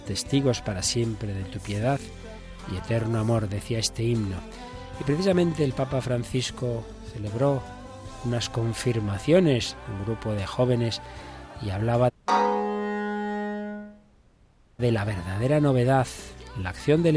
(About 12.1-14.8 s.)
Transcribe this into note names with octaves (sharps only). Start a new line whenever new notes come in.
G#3 B3 C#4 D#4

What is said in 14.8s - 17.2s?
de la verdadera novedad. La acción del